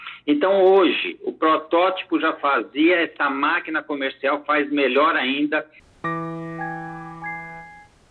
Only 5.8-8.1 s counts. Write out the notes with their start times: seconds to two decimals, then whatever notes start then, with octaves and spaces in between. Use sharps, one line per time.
6.04 E3 D6 A#6
6.58 G5 G#5 G#6
7.22 G#5 G#6 C7